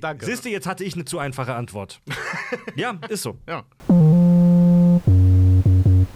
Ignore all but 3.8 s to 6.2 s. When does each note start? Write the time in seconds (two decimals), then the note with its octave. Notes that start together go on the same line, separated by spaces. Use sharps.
3.89 F3
4.00 D#3
4.12 F3
5.07 F#2
5.66 F#2
5.86 F#2